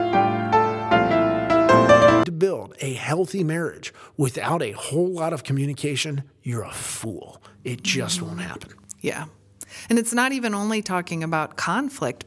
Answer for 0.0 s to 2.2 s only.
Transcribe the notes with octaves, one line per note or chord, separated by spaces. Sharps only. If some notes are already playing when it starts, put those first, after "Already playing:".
Already playing: A2 E4 F4 F5
A2 G3 D4 G4 G5
A4 A5
C2 A#2 F3 A3 C4 F4 F5
E4 E5
E4 E5
C2 A#2 F3 A3 C4 C5
D5
D5
E4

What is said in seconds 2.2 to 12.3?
to build a healthy marriage without a whole lot of communication, you're a fool. It just won't happen. yeah. And it's not even only talking about conflict,